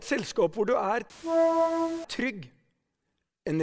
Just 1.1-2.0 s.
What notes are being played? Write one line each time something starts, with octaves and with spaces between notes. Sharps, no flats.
E4